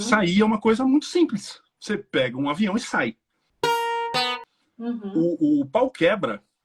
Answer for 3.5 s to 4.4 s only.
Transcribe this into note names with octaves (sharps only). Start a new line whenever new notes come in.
A#4
B3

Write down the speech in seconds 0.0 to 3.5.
sair é uma coisa muito simples. Você pega um avião e sai.